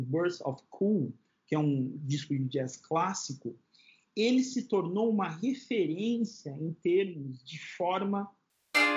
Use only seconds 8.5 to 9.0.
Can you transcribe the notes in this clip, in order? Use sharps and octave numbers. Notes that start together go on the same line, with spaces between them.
D4 F4 G#4 D5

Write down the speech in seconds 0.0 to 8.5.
Birth of Cool, que é um disco de jazz clássico, ele se tornou uma referência em termos de forma